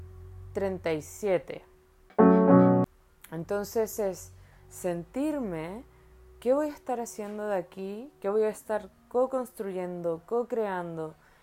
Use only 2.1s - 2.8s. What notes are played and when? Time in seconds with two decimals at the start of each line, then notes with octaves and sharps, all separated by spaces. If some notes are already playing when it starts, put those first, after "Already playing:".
2.18 F#3 A3 C#4
2.48 B2 F#3 C#4